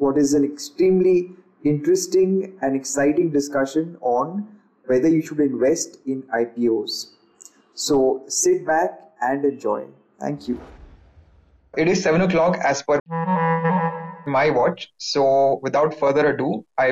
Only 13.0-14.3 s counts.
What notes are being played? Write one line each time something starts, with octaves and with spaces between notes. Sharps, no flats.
E3
F#3
E3
E3
F#3
E3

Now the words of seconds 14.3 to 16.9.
my watch. So without further ado, I